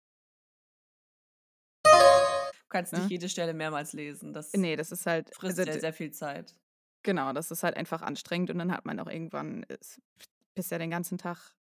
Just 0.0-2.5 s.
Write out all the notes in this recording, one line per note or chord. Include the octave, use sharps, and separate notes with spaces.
D#5
F4
C#5